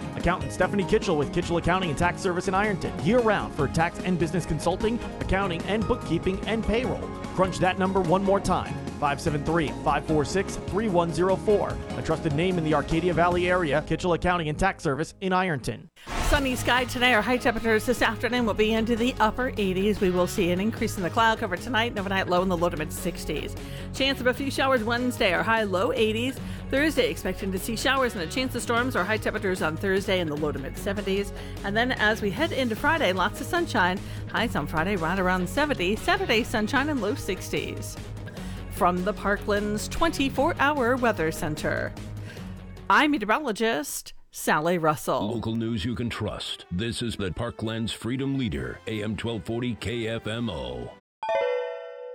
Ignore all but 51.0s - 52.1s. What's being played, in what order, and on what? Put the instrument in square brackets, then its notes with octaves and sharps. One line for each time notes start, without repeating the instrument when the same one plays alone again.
[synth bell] A5
E5
C#5
B4